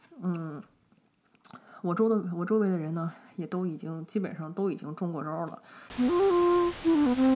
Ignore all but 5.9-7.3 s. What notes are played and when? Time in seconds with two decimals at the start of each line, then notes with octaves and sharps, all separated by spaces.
5.98 B3
6.09 F4
6.20 G4
6.30 F4
6.85 E4
6.95 D4
7.06 B3
7.16 C4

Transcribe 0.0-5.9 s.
嗯。我周的我周围的人呢，也都已经基本上都已经中过招了，